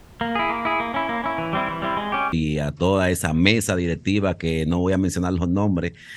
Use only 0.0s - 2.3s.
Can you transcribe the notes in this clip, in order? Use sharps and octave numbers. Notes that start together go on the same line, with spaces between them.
A#3
E4 G#4
A#3
E4 G#4
A#3
C#4 E4
A#3
C#4 E4
E3
G3 C4 E4
E3
G3 C4 E4
G#3
C#4 G4